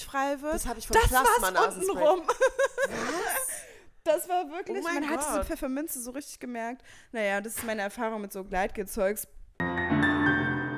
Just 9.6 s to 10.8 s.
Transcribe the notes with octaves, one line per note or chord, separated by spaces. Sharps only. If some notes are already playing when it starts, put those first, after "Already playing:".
Already playing: F2 A#6
A#6
D3 A3
A6
F1 G6